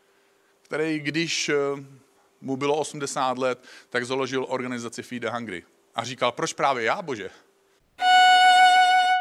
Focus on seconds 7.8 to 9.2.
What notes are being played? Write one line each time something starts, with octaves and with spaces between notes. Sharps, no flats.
F#5